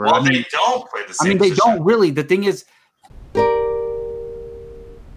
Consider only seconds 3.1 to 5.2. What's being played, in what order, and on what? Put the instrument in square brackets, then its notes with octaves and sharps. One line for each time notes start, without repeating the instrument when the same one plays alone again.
[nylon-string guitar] G4 A#4 D5